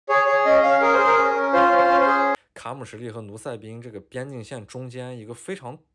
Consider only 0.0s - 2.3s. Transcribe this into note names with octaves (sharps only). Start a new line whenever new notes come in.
G#4 C#5
G#4 C#5
C#4 D#5
C#4 F5
G#4 A#4
G#4 C5
A#4
C#4
C#4
F4 C5
C#4
C5
C#4
C5
G#4